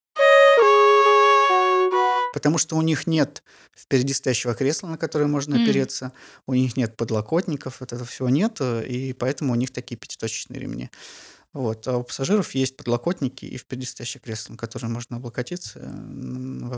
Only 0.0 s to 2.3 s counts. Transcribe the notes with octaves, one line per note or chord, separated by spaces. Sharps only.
C#5 D#5
A#4
G#4 C#5
G#4
F#4
F#4 B4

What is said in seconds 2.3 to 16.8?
потому что у них нет впереди стоящего кресла, на которое можно М. опереться, у них нет подлокотников, вот этого всего нет, и поэтому у них такие пятиточечные ремни. Вот. А у пассажиров есть подлокотники и впереди стоящее кресло, на которое можно облокотиться м, во